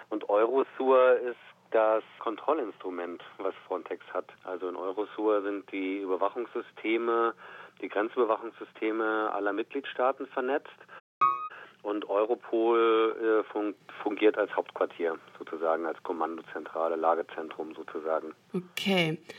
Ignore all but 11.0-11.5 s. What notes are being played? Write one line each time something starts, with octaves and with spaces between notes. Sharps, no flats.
C#6 D#6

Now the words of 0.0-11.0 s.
Und Eurosur ist das Kontrollinstrument, was Frontex hat. Also in Eurosur sind die Überwachungssysteme, die Grenzüberwachungssysteme aller Mitgliedstaaten vernetzt